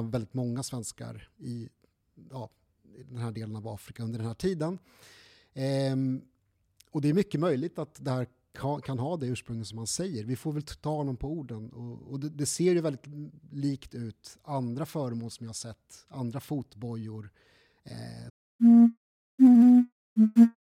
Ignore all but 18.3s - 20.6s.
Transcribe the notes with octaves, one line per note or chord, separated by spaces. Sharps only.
A#3
C4
B3
A#3
B3
A3
A#3